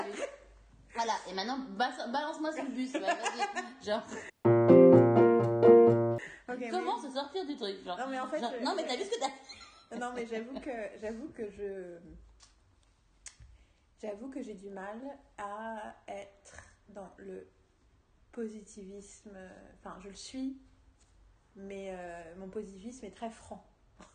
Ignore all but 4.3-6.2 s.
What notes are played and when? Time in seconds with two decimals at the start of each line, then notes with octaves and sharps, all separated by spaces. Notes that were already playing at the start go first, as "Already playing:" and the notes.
4.45 A#2
4.68 F3 C4 G4 C5
4.92 A#2
5.16 A#3 F4 A#4
5.39 A#2
5.63 A#3 F4 A#4
5.87 A#2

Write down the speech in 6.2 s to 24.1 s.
comment mais- se sortir du truc genre, Non, mais en fait, genre, je- non, mais t'as vu ce que t'as Non, mais j'avoue que j'avoue que je j'avoue que j'ai du mal à être dans le positivisme. Enfin, je le suis, mais euh, mon positivisme est très franc.